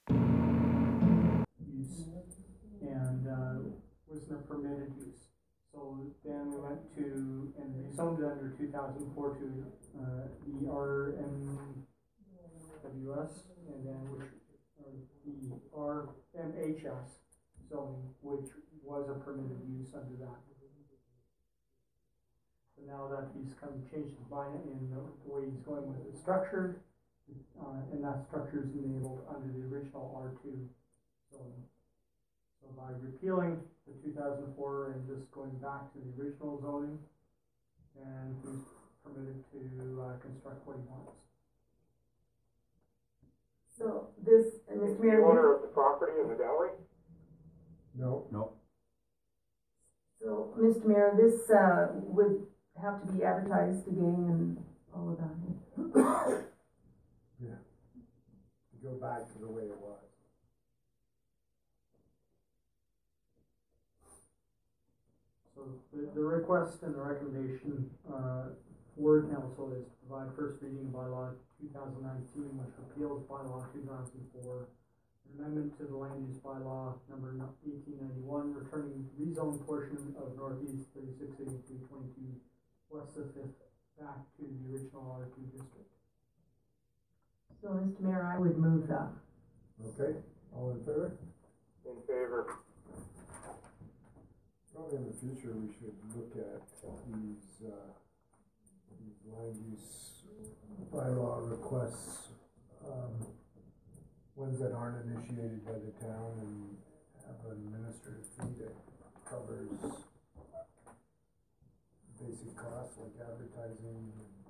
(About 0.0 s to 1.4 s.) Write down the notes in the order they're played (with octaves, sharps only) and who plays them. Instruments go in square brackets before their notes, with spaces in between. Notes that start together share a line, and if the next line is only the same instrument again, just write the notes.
[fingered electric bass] B1 F2 A#2 C#3
E2 B2 F3 A3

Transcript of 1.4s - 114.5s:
use. And, uh, wasn't permitted use. So then we went to, and we zoned it under two thousand four to, the RMWS, and then which, the RMHS zoning, which was a permitted use under that. So now that he's come changed his mind in the the way he's going with the structure, uh, and that structure is enabled under the original R two zoning. So by repealing the two thousand four and just going back to the original zoning, and he's permitted to, uh, construct what he wants. So this, uh, Mr. Is the Mayor, owner of the property in the gallery? No, No, so, Mr. Mayor, this, uh, would have to be advertised again and all of that. yeah. To go back to the way it was. So the, the request and the recommendation, uh, for council is to provide first reading of bylaw two thousand nineteen, which repeals bylaw two thousand four. Amendment to the land use bylaw number eighteen ninety-one, returning rezone portion of northeast thirty-six eighty-three twenty-two west of Fifth back to the original R two district. So, Mr. Mayor, I would move that. Okay, all in favor? In favor? Probably in the future, we should look at these, uh, these land use bylaw requests, um, ones that aren't initiated by the town and have an administrative fee that covers basic costs like advertising and